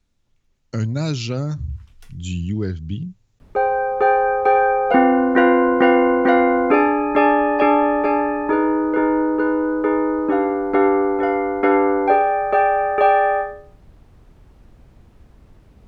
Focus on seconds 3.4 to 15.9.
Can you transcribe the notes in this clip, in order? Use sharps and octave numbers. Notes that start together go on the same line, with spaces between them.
G#4 C5 G5
G#4 C5 G5
G#4 C5 G5
C4 F4 B4 F5
C4 F4 B4 F5
C4 F4 B4 F5
C4 F4 B4 F5
D4 G#4 D5 G#5
D4 G#4 D5 G#5
D4 G#4 D5 G#5
D4 G#4 D5 G#5
D#4 G#4 B4
D#4 G#4 B4
D#4 G#4 B4
D#4 G#4 B4
D4 G4 B4 F5
D4 G4 B4 F5
D4 G4 B4 F5
D4 G4 B4 F5
G#4 D5 G5
G#4 D5 G5
G#4 D5 G5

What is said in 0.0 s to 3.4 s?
un agent du UFB